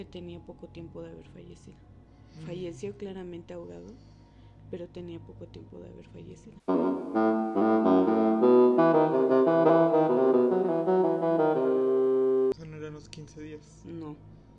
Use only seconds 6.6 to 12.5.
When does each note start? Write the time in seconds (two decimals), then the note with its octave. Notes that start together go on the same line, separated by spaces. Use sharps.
6.68 F#2
6.75 E2
6.82 F#2
7.14 A2
7.55 G2
7.61 A2
7.84 F#2
8.06 A2
8.42 B2
8.77 E3
8.94 D#3
9.12 C3
9.29 C3
9.46 E3
9.65 D#3
9.70 E3
9.93 D#3
10.09 B2
10.17 C3
10.33 B2
10.51 F#3
10.64 F#3
10.69 E3
10.86 F#3
11.03 E3
11.21 E3
11.38 D#3
11.55 C3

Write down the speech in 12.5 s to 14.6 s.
sea, no eran los 15 días. No.